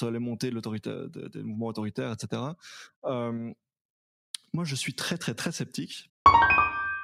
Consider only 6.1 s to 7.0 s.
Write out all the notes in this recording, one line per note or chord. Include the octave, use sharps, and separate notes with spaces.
C#6
A#5
G6
D#7
D6